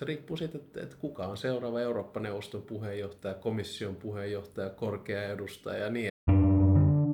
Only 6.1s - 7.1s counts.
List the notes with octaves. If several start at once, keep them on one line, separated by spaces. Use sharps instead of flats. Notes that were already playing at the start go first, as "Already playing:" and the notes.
F#2 D4
F#2
F#2
D3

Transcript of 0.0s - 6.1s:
Riippuu siitä, että, että kuka on seuraava Eurooppa-neuvoston puheenjohtaja, komission puheenjohtaja, korkea edustaja ja niin